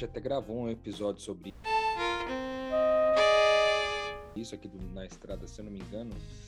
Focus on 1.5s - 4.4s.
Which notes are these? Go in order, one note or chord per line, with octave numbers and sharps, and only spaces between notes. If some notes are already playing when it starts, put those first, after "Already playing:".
A4 A5
F4 A#4
C4
D#5
G#4 D5